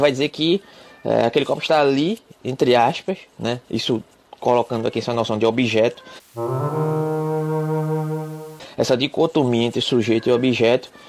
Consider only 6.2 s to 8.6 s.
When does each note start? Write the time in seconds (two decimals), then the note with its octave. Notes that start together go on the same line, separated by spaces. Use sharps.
6.37 A#2
6.48 C3
6.60 D3
6.70 D#3